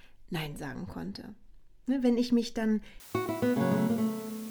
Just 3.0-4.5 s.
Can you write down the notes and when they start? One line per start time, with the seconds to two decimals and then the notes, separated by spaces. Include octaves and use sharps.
3.15 F#4
3.29 E4
3.42 B3
3.56 C#3 F#3 A#3
3.71 G#3
3.77 A3
3.90 A#3
3.98 A3